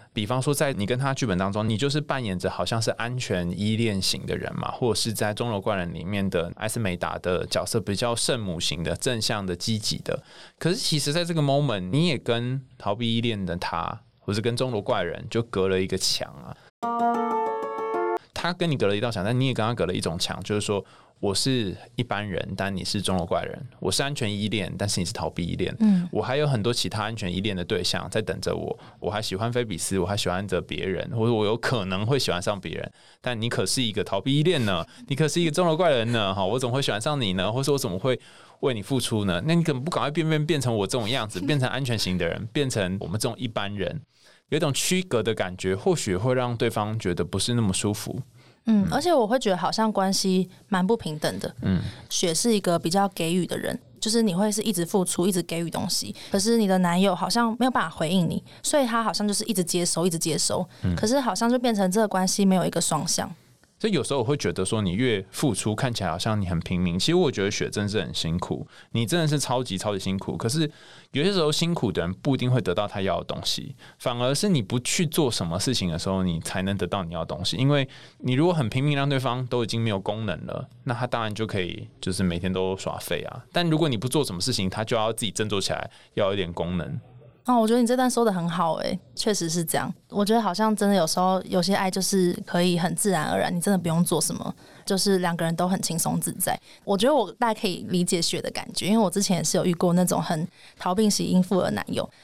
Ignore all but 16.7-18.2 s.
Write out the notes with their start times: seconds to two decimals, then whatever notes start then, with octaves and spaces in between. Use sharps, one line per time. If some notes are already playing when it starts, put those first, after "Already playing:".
16.83 A#3
16.99 A#3
17.14 A4
17.31 A4
17.46 C#5
17.62 C#5
17.78 A4
17.94 F4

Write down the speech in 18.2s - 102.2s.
他跟你隔了一道墙，但你也跟他隔了一种墙，就是说。我是一般人，但你是中国怪人。我是安全依恋，但是你是逃避依恋。嗯，我还有很多其他安全依恋的对象在等着我。我还喜欢菲比斯，我还喜欢着别人，或者我有可能会喜欢上别人。但你可是一个逃避依恋呢？你可是一个中国怪人呢？哈，我怎么会喜欢上你呢？或者我怎么会为你付出呢？那你怎么不赶快变变变成我这种样子，变成安全型的人，变成我们这种一般人？有一种区隔的感觉，或许会让对方觉得不是那么舒服。嗯，而且我会觉得好像关系蛮不平等的。嗯，雪是一个比较给予的人，就是你会是一直付出，一直给予东西，可是你的男友好像没有办法回应你，所以他好像就是一直接收，一直接收。嗯，可是好像就变成这个关系没有一个双向。所以有时候我会觉得说，你越付出，看起来好像你很拼命。其实我觉得雪真是很辛苦，你真的是超级超级辛苦。可是有些时候，辛苦的人不一定会得到他要的东西，反而是你不去做什么事情的时候，你才能得到你要的东西。因为你如果很拼命，让对方都已经没有功能了，那他当然就可以就是每天都耍废啊。但如果你不做什么事情，他就要自己振作起来，要有点功能。哦，我觉得你这段说的很好，诶，确实是这样。我觉得好像真的有时候有些爱就是可以很自然而然，你真的不用做什么，就是两个人都很轻松自在。我觉得我大概可以理解雪的感觉，因为我之前也是有遇过那种很逃避型应付的男友，